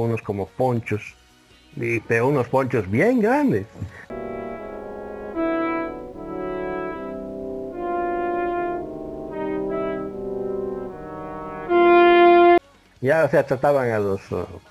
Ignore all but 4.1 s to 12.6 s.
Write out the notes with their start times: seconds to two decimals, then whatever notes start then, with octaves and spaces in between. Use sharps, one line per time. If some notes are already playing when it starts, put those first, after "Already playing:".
Already playing: B2 G3 A#3 C#4 E4
4.55 C2 B2 G#3 C#4
5.35 F2 D3 F#3 B3 E4
6.14 G2 D3 F#3 E4
6.93 G2 E3 G3 C4
7.72 C2 A#2 F#3 B3 D4 F4
8.51 D2 C3 D#3
9.30 C3 D#3 G3 D#4
9.70 E4
10.09 B2 G3 C4
10.89 G2 D#3 F#3
11.68 G2 E3 G3 A#3 F4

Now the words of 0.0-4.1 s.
unos como ponchos, y, pero unos ponchos bien grandes.